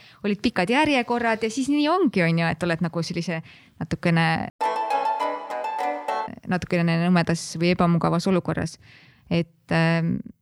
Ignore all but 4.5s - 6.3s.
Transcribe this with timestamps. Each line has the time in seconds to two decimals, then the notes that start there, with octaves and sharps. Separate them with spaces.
4.61 E3 A3 E4 A5
4.76 A5
4.90 E3 A3 C#4 G#5
5.05 A5
5.20 E3 G#3 D4 B5
5.50 B2 G#3
5.64 A5
5.79 F#3 B3 D4
6.08 F#3 A3 A5